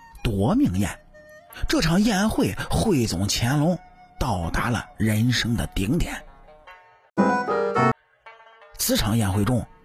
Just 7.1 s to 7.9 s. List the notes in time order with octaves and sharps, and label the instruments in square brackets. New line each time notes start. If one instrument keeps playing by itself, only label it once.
[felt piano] E3 G#3 C4 [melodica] B4
[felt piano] F#5
[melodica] G3 [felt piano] G#4 A#4
[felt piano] C3 A#3 A#4 [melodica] F#4 A4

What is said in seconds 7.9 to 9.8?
此场宴会中，